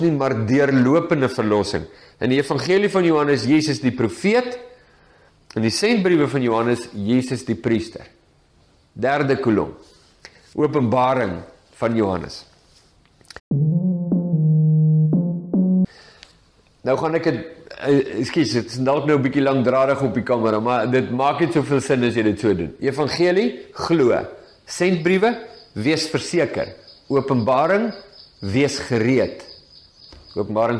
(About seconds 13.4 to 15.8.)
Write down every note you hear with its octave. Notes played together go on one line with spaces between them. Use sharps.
C#3
D#3
F3
F#3
F3
F3
D#3
F3
F#3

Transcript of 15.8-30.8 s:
Nou gaan ek dit uh, ekskuus, dit is dalk nou 'n bietjie lankdradig op die kamera, maar dit maak net soveel sin as jy dit so doen. Evangelie, glo. Sentbriewe, wees verseker. Openbaring, wees gereed. Openbaring